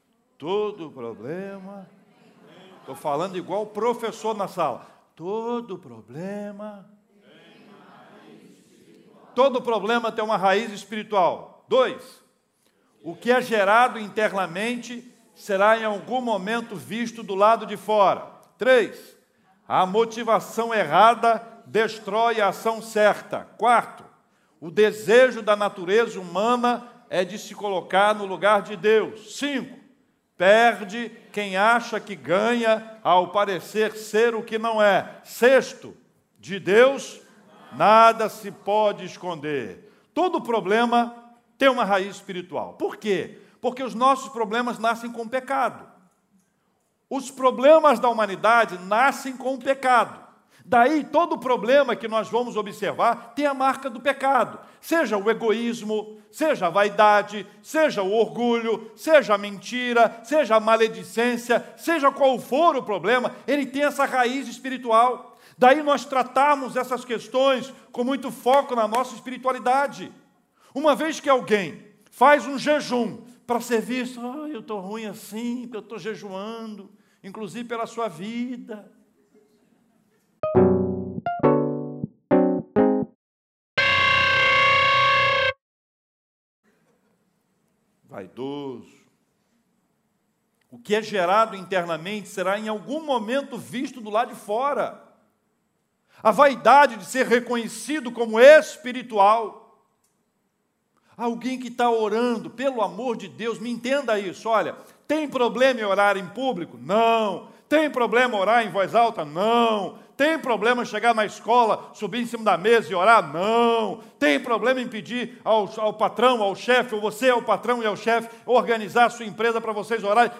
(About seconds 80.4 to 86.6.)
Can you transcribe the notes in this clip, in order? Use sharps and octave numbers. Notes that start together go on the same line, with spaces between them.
D#5
F#2 B2 F#3 G3
F5
D3 B3 F#4 A4 C#5
F#3 C4 D4
G#3 C4 D#4
C5 C#5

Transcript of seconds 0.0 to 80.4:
Todo problema Estou falando igual o professor na sala. Todo problema. Todo problema tem uma raiz espiritual. Dois, o que é gerado internamente será em algum momento visto do lado de fora. Três, a motivação errada destrói a ação certa. Quarto, o desejo da natureza humana é de se colocar no lugar de Deus. Cinco, Perde quem acha que ganha ao parecer ser o que não é. Sexto, de Deus nada se pode esconder. Todo problema tem uma raiz espiritual. Por quê? Porque os nossos problemas nascem com o pecado. Os problemas da humanidade nascem com o pecado. Daí todo problema que nós vamos observar tem a marca do pecado, seja o egoísmo, seja a vaidade, seja o orgulho, seja a mentira, seja a maledicência, seja qual for o problema, ele tem essa raiz espiritual. Daí nós tratarmos essas questões com muito foco na nossa espiritualidade. Uma vez que alguém faz um jejum para ser visto, oh, eu estou ruim assim, eu estou jejuando, inclusive pela sua vida